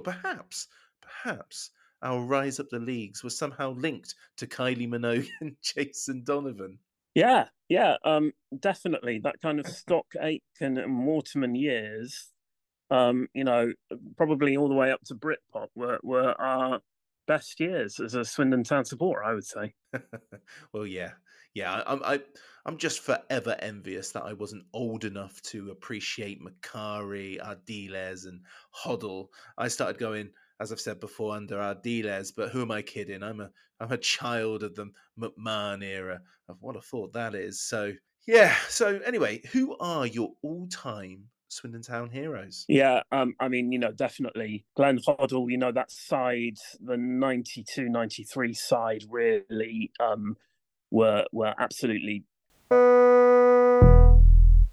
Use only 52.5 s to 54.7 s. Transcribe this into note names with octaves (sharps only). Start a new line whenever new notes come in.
B3
E1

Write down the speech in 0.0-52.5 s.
Perhaps, perhaps our rise up the leagues was somehow linked to Kylie Minogue and Jason Donovan. Yeah, yeah, um, definitely. That kind of Stock Aitken and Waterman years, um, you know, probably all the way up to Britpop were, were our best years as a Swindon Town supporter, I would say. well, yeah, yeah. I, I, I'm just forever envious that I wasn't old enough to appreciate Macari, Ardiles, and Hoddle. I started going as I've said before, under our Ardiles. But who am I kidding? I'm a I'm a child of the McMahon era. Of what a thought that is. So yeah. So anyway, who are your all time Swindon Town heroes? Yeah, um, I mean, you know, definitely Glenn Hoddle, you know, that side, the 92 93 side really um, were were absolutely